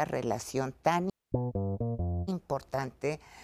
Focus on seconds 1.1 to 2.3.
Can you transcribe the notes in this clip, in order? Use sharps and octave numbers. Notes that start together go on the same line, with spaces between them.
B2
G2
A#2
F2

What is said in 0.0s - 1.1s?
relación tan